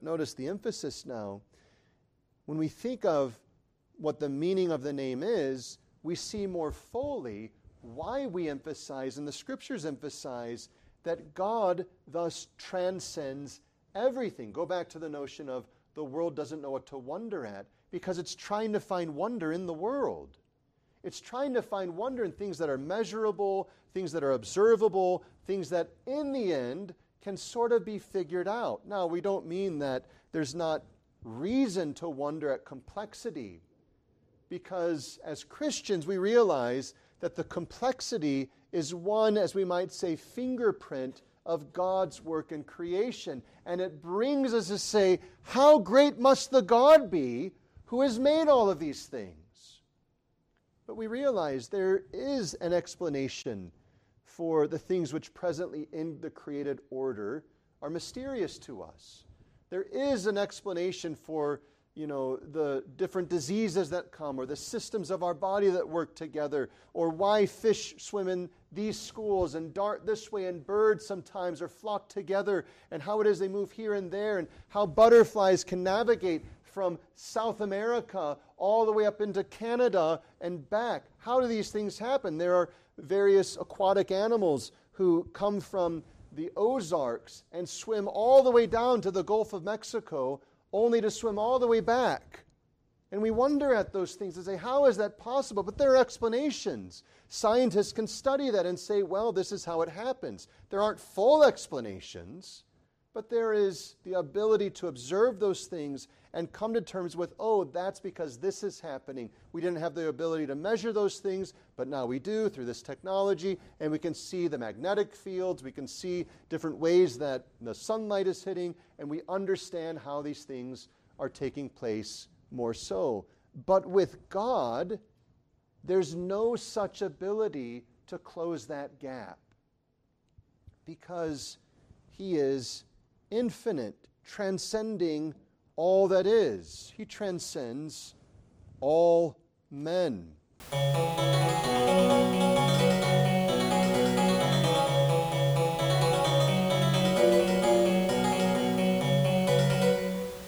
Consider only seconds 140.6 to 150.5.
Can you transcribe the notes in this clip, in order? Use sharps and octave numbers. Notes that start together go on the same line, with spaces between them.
C#3
E3
C#3 E4
F#4
E3
G#4
B2 F#4
B3
F#3 C#4
B3
B2 C#4
F#3
C#4
C#3 C#4
D#4
A#4
F#3 B4
A#4
C#3 F#4
F#3
B2 E4
F#4
F#3 G#4
A#4
B2 B4
A#4
F#3 G#4
F#4
C#3 E4
D#4
E3 D#4
C#4
C#3
E3
C#3
E3
C#3 E4
F#4
E3 F#4
C#4
C#3 D#4
D#4
F#3
C#3 E4
E4
F#3 D#4
A#4
A#2 B4
B4
F#3
A#4
A#2 G#4
F#3
B2 A#4
G#4
F#3
A#4
B2
F#3
C#3
F#3
C#3 B4
A#4
F#3 A#4
B4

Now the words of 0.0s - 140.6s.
notice the emphasis now. When we think of what the meaning of the name is, we see more fully why we emphasize, and the scriptures emphasize, that God thus transcends everything. Go back to the notion of the world doesn't know what to wonder at because it's trying to find wonder in the world. It's trying to find wonder in things that are measurable, things that are observable, things that in the end can sort of be figured out. Now, we don't mean that there's not reason to wonder at complexity because as Christians we realize that the complexity is one, as we might say, fingerprint of God's work in creation. And it brings us to say, How great must the God be who has made all of these things? But we realize there is an explanation for the things which presently in the created order are mysterious to us. There is an explanation for you know, the different diseases that come, or the systems of our body that work together, or why fish swim in these schools and dart this way, and birds sometimes are flocked together, and how it is they move here and there, and how butterflies can navigate from South America all the way up into Canada and back. How do these things happen? There are various aquatic animals who come from the Ozarks and swim all the way down to the Gulf of Mexico only to swim all the way back. And we wonder at those things and say, how is that possible? But there are explanations. Scientists can study that and say, well, this is how it happens. There aren't full explanations, but there is the ability to observe those things and come to terms with, oh, that's because this is happening. We didn't have the ability to measure those things, but now we do through this technology, and we can see the magnetic fields, we can see different ways that the sunlight is hitting, and we understand how these things are taking place more so. But with God, there's no such ability to close that gap because He is infinite, transcending all that is. He transcends all men.